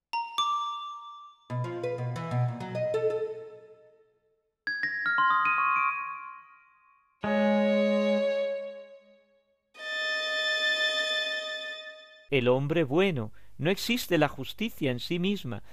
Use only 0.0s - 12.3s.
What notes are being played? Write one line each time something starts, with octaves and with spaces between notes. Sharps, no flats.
A#5
D6
B2
F3
B4
B2
E3
B2
A#2
F#3
D#5
A4
A4
G#6
A#6
F6
C6
D#6
D#7
C#6
D7
G#3 C#5
D#5 A6